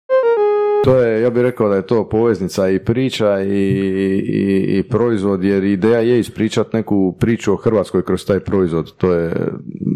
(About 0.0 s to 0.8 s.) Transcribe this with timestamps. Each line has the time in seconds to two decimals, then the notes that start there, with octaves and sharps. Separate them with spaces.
0.09 C5
0.23 A#4
0.37 G#4